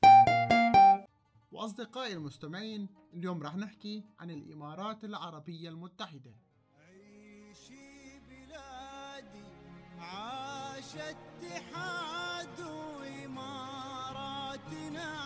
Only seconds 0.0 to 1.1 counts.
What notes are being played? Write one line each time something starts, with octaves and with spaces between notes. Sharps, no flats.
A#2 G5
A#2 F5
A#3 F5
G3 G5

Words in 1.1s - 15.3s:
وأصدقائي المستمعين اليوم رح نحكي عن الإمارات العربية المتحدة. عيشي بلادي عاش اتحاد وإماراتنا